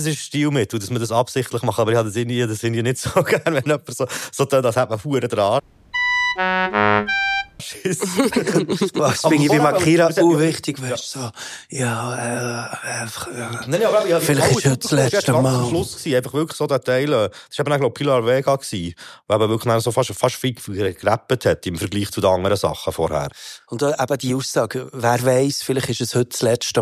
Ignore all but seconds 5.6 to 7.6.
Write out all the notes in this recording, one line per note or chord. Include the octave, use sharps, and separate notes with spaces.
B5
F#3
G#2
G5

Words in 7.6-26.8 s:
schissen. Das finde ich bei Akira auch wichtig, weißt du, so, ja, äh, einfach, ja. Nein, aber ich, Vielleicht ist ja das letzte Mal. Schluss gewesen, einfach wirklich so der Teil, äh, das war eben, glaube Pilar Vega gewesen, der eben wirklich so fast, fast viel gerappt hat im Vergleich zu den anderen Sachen vorher. Und eben die Aussage, wer weiß, vielleicht ist es heute das letzte